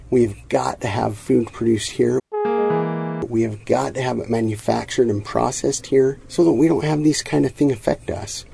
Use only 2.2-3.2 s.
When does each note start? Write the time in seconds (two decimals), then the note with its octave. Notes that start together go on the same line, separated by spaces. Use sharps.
2.33 G#4
2.45 A#3
2.58 G#3
2.70 E3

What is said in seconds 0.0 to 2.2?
We've got to have food produced here.